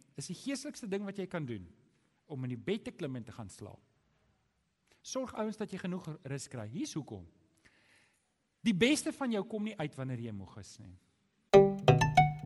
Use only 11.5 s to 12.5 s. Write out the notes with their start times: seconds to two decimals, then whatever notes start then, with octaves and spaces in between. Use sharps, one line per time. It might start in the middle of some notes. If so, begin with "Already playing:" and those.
11.54 G3
11.88 B2
12.01 A5
12.18 F#5